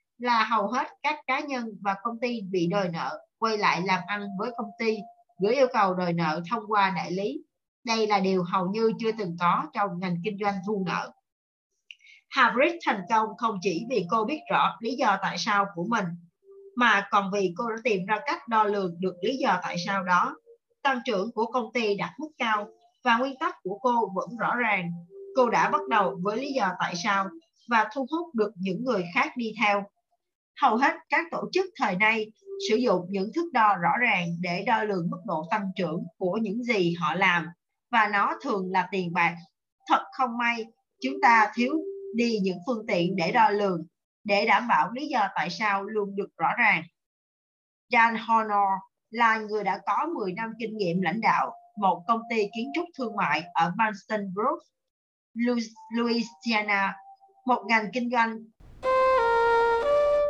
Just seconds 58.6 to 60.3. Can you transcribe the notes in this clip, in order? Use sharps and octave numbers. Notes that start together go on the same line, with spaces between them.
C5
A#4
D5